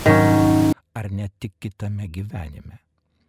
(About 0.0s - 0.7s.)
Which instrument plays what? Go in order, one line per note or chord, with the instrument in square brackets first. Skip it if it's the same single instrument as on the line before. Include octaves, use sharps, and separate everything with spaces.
[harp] G#2 F#3 C#4 [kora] D#3